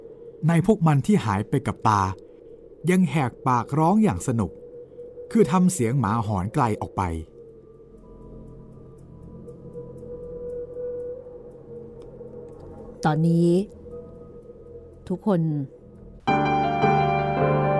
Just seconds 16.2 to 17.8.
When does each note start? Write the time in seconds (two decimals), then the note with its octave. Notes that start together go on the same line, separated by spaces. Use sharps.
16.27 D2 D3 G3 D4 G5
16.45 G5
16.63 F5
16.82 D2 D3 G3 D4 G5
17.00 F5
17.19 F5
17.37 D2 D3 G3 D4 C5
17.64 D5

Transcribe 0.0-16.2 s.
ในพวกมันที่หายไปกับตายังแหกปากร้องอย่างสนุกคือทำเสียงหมาหอนไกลออกไปตอนนี้ทุกคน